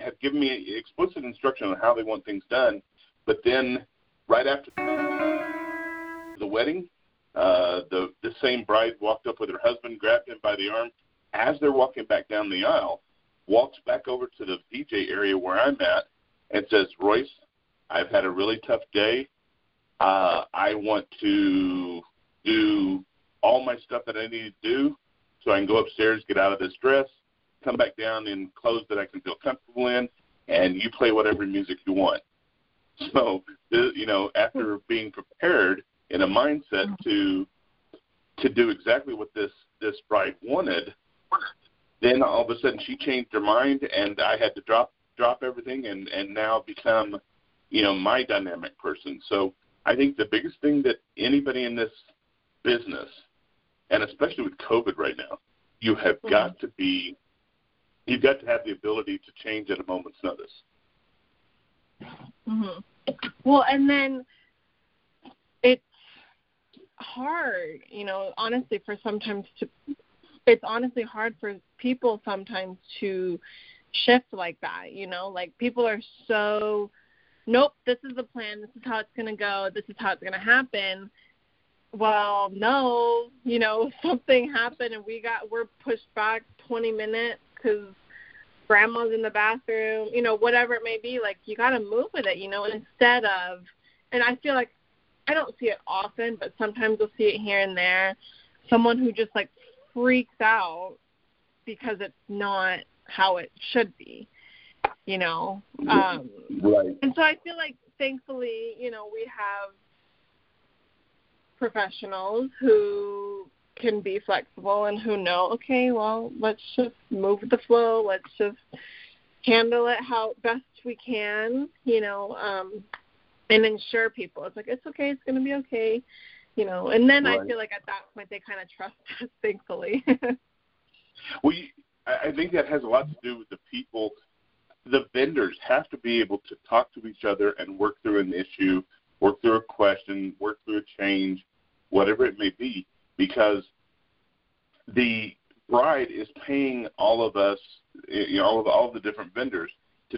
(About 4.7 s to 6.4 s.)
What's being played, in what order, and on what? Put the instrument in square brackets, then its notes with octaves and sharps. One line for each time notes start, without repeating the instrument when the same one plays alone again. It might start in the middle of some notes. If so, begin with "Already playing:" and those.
[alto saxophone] D4 [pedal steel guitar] F#4
[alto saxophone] D#4
[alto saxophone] D4 [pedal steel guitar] F#4
[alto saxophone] D4
[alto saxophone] D#4 [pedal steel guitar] F4
[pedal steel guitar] E4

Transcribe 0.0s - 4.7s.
have given me explicit instruction on how they want things done, but then right after